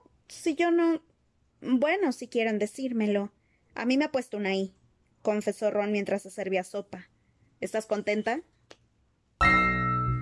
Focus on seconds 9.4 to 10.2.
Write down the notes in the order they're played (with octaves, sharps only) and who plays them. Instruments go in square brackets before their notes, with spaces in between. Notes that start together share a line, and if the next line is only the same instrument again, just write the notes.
[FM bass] B1 [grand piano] E6 A#6 C7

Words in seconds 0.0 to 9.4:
si yo no. Bueno, si quieren decírmelo. A mí me ha puesto una I, confesó Ron mientras se servía sopa. ¿Estás contenta?